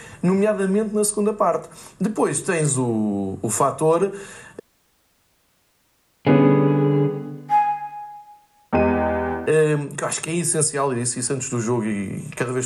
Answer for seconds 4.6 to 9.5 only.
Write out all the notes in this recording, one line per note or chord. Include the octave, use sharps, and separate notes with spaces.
D3 G3 B3 C#4 G#4
G#5
E2 G#3 G4 D#7